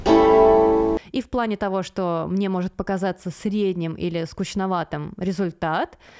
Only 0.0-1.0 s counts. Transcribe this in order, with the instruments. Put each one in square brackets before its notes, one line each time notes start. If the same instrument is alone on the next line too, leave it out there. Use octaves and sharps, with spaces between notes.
[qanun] G3 A3 C#4 E4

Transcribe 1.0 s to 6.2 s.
И в плане того, что мне может показаться средним или скучноватым результат,